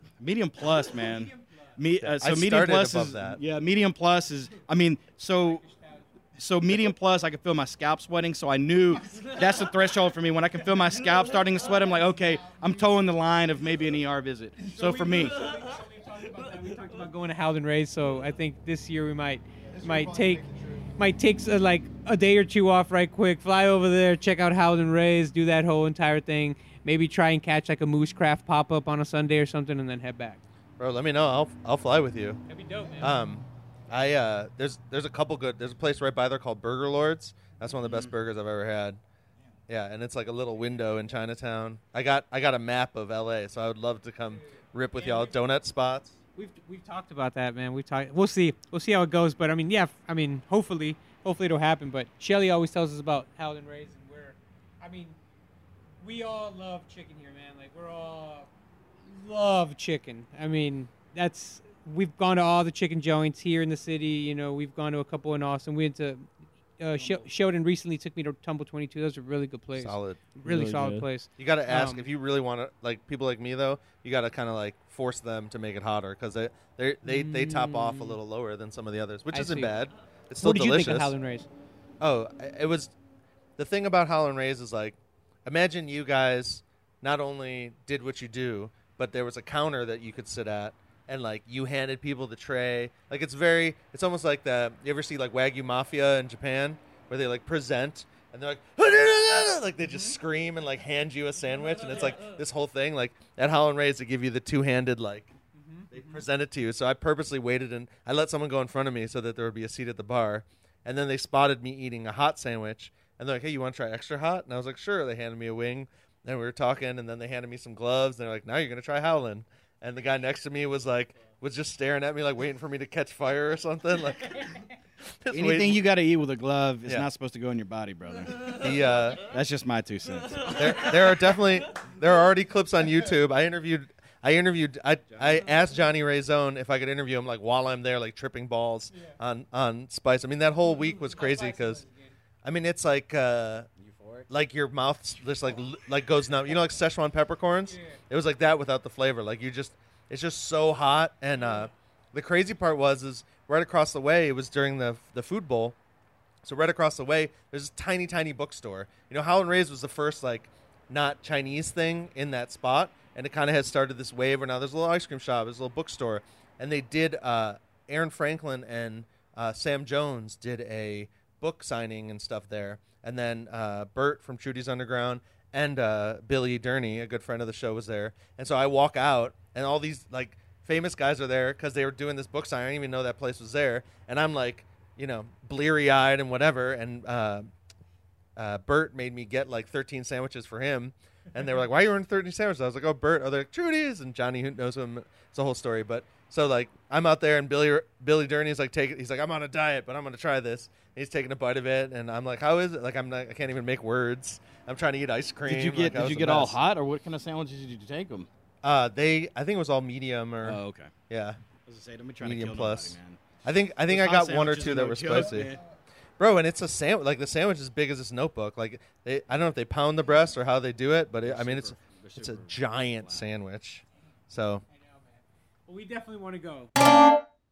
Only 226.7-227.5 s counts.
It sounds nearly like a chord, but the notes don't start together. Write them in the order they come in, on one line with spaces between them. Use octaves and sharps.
C#4 D4 A#3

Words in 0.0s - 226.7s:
medium plus, man. Me, uh, so I medium plus above is that. yeah. Medium plus is. I mean, so so medium plus, I could feel my scalp sweating. So I knew that's the threshold for me. When I can feel my scalp starting to sweat, I'm like, okay, I'm towing the line of maybe an ER visit. So for me, we talked about that. We talked about going to Howlin' Rays, so I think this year we might might take might take uh, like a day or two off right quick, fly over there, check out Howlin' Rays, do that whole entire thing. Maybe try and catch like a Moo's Craft pop up on a Sunday or something, and then head back. Bro, let me know. I'll I'll fly with you. That'd be dope, man. Um, I uh, there's there's a couple good. There's a place right by there called Burger Lords. That's one of Mm-hmm. the best burgers I've ever had. Yeah, and it's like a little window in Chinatown. I got I got a map of L.A., so I would love to come rip with y'all. Donut spots. We've we've talked about that, man. We've talked. We'll see. We'll see how it goes. But I mean, yeah. I mean, hopefully, hopefully it'll happen. But Shelly always tells us about Howlin' Rays, and we're, I mean, we all love chicken here, man. Like we're all love chicken. I mean, that's we've gone to all the chicken joints here in the city. You know, we've gone to a couple in Austin. We went to uh, Shel- Sheldon recently took me to Tumble Twenty Two. That was a really good place. Solid. Really, Really solid good. place. You got to ask Um, if you really want to, like people like me though. You got to kind of like force them to make it hotter because they they they they top off a little lower than some of the others, which Mm. I isn't see. bad. It's still What did delicious. you think of Howlin' Rays? Oh, it was the thing about Howlin' Rays is like, imagine you guys not only did what you do, but there was a counter that you could sit at, and like you handed people the tray. Like it's very, it's almost like the you ever see like Wagyu Mafia in Japan, where they like present and they're like, like they just mm-hmm. scream and like hand you a sandwich, and it's like this whole thing. Like at Howlin' Rays, they give you the two handed like mm-hmm. they present it to you. So I purposely waited and I let someone go in front of me so that there would be a seat at the bar. And then they spotted me eating a hot sandwich. And they're like, hey, you want to try extra hot? And I was like, sure. They handed me a wing. And we were talking. And then they handed me some gloves. And they're like, now you're going to try Howlin'. And the guy next to me was like, was just staring at me, like waiting for me to catch fire or something. Like, just Anything waiting. you got to eat with a glove is Yeah. not supposed to go in your body, brother. The, uh, That's just my two cents. there, there are definitely there are already clips on YouTube. I interviewed I interviewed I, I asked Johnny Ray Zone if I could interview him like while I'm there like tripping balls on on Spice. I mean that whole week was crazy because I mean it's like uh like your mouth just like like goes numb. You know like Szechuan peppercorns? It was like that without the flavor. Like you just it's just so hot and uh the crazy part was is right across the way it was during the the food bowl so right across the way, there's this tiny, tiny bookstore. You know, Howlin' Rays was the first like not Chinese thing in that spot, and it kind of has started this wave where now there's a little ice cream shop, there's a little bookstore, and they did. Uh, Aaron Franklin and uh, Sam Jones did a book signing and stuff there, and then uh, Bert from Trudy's Underground and uh, Billy Durney, a good friend of the show, was there. And so I walk out, and all these like famous guys are there because they were doing this book signing. I didn't even know that place was there, and I'm like you know, bleary eyed and whatever. And uh, uh, Bert made me get like 13 sandwiches for him. And they were like, "Why are you ordering 13 sandwiches?" I was like, "Oh, Bert." Oh, they're like, "Trudy's," and Johnny who knows him. It's a whole story. But so like, I'm out there, and Billy Billy Durney's like, "Take," he's like, "I'm on a diet, but I'm gonna try this." And he's taking a bite of it, and I'm like, "How is it?" Like, I'm not, I can't even make words. I'm trying to eat ice cream. Did you get Like, Did you get all hot, or what kind of sandwiches did you take them? Uh, they, I think it was all medium or Oh, okay. yeah. I was say, don't be trying Medium to kill plus. nobody, man. I think I think Those I got one or two that no were joke, spicy. man. Bro, and it's a sandwich. Like the sandwich is big as this notebook. Like they, I don't know if they pound the breast or how they do it, but it, I mean it's super- they're it's a giant flat. sandwich. So Well, we definitely want to go.